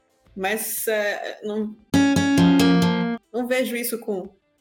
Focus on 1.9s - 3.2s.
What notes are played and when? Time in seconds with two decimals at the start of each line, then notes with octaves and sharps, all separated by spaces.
1.94 C#4
2.16 C#4
2.38 F3
2.59 A#3
2.82 F3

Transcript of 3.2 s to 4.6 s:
não vejo isso com